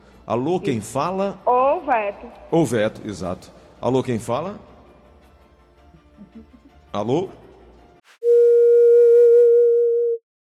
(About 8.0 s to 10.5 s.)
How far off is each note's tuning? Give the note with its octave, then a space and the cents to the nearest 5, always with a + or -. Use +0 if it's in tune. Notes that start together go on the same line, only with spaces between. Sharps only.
A#4 +25